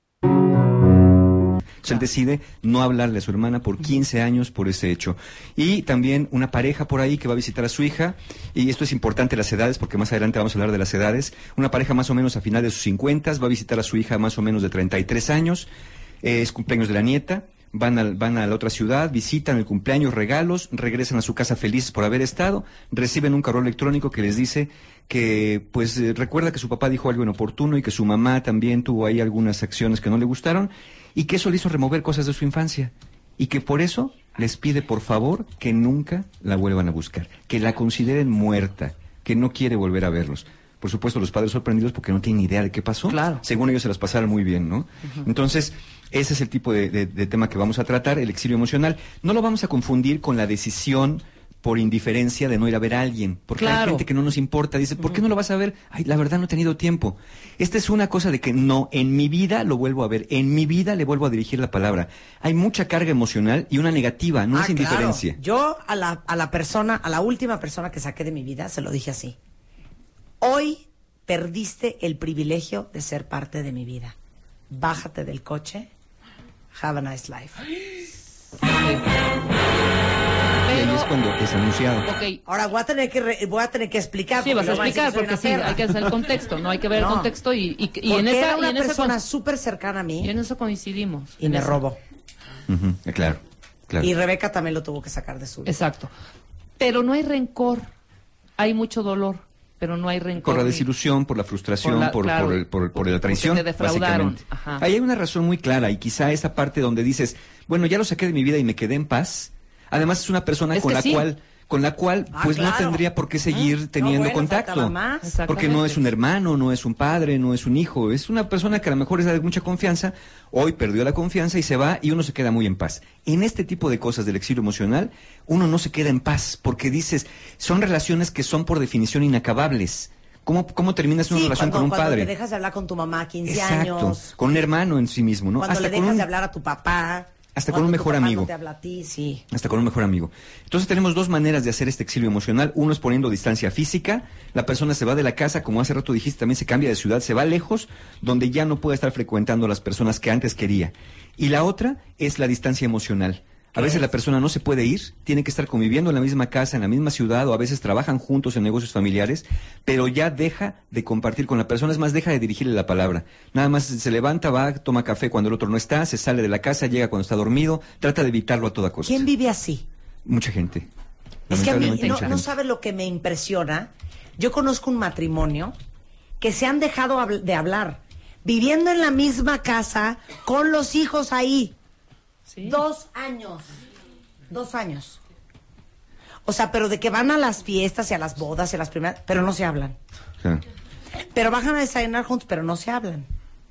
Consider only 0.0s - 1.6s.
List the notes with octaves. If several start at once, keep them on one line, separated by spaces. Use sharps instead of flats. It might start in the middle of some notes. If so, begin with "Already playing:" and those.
C#3 F#3
B2
F#2
F#3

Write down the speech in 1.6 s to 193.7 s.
Entonces él decide no hablarle a su hermana por 15 años por ese hecho. Y también una pareja por ahí que va a visitar a su hija, y esto es importante las edades, porque más adelante vamos a hablar de las edades, una pareja más o menos a final de sus 50, va a visitar a su hija más o menos de 33 años, eh, es cumpleaños de la nieta, van, al- van a la otra ciudad, visitan el cumpleaños, regalos, regresan a su casa felices por haber estado, reciben un correo electrónico que les dice que, pues, eh, recuerda que su papá dijo algo inoportuno y que su mamá también tuvo ahí algunas acciones que no le gustaron y que eso le hizo remover cosas de su infancia y que por eso les pide por favor que nunca la vuelvan a buscar, que la consideren muerta, que no quiere volver a verlos. Por supuesto, los padres sorprendidos porque no tienen idea de qué pasó. Claro. Según ellos se las pasaron muy bien, ¿no? Entonces, ese es el tipo de, de- de tema que vamos a tratar, el exilio emocional. No lo vamos a confundir con la decisión por indiferencia de no ir a ver a alguien. Porque hay gente que no nos importa. Dice, ¿por qué no lo vas a ver? Ay, la verdad no he tenido tiempo. Esta es una cosa de que no, en mi vida lo vuelvo a ver. En mi vida le vuelvo a dirigir la palabra. Hay mucha carga emocional y una negativa, no Ah, es indiferencia. claro. Yo a la, a la persona, a la última persona que saqué de mi vida, se lo dije así. Hoy perdiste el privilegio de ser parte de mi vida. Bájate del coche. Have a nice life. Y ahí es cuando es anunciado. Ok, Ahora voy a tener que re- voy a tener que explicar. sí, vas a explicar, porque sí, hay que hacer el contexto, no hay que ver No. el contexto y, y, y en esa, era una y en persona súper cercana a mí y en eso coincidimos. y me robó. Eh, claro, claro. Y Rebeca también lo tuvo que sacar de su vida. Exacto. Pero no hay rencor, hay mucho dolor, pero no hay rencor. por la desilusión, por la frustración, Por por, la- por, claro, el- por- por por- la traición, te defraudaron, básicamente. Ahí hay una razón muy clara y quizá esa parte donde dices, bueno, ya lo saqué de mi vida y me quedé en paz. Además es una persona Es con la sí. cual con la cual Ah, pues no tendría por qué seguir teniendo bueno, contacto. más. Porque no es un hermano, no es un padre, no es un hijo, es una persona que a lo mejor es de mucha confianza, hoy perdió la confianza y se va y uno se queda muy en paz. En este tipo de cosas del exilio emocional, uno no se queda en paz porque dices, son relaciones que son por definición inacabables. ¿Cómo, cómo terminas una Sí, relación cuando, con un cuando padre? te dejas de hablar con tu mamá a 15 Exacto, años. con un hermano en sí mismo, ¿no? Cuando le con dejas un- de hablar a tu papá. Hasta con un mejor amigo. No te habla a ti, sí. hasta con un mejor amigo. Entonces tenemos dos maneras de hacer este exilio emocional. Uno es poniendo distancia física. La persona se va de la casa, como hace rato dijiste, también se cambia de ciudad, se va lejos, donde ya no puede estar frecuentando a las personas que antes quería. Y la otra es la distancia emocional. A veces la persona no se puede ir, tiene que estar conviviendo en la misma casa, en la misma ciudad, o a veces trabajan juntos en negocios familiares, pero ya deja de compartir con la persona, es más, deja de dirigirle la palabra. Nada más se levanta, va, toma café cuando el otro no está, se sale de la casa, llega cuando está dormido, trata de evitarlo a toda costa. ¿Quién vive así? Mucha gente. Es que a mí no, sabe lo que me impresiona. Yo conozco un matrimonio que se han dejado de hablar, viviendo en la misma casa, con los hijos ahí. Sí. Dos años. Dos años. O sea, pero de que van a las fiestas y a las bodas y a las primeras, pero no se hablan. Pero bajan a desayunar juntos, pero no se hablan.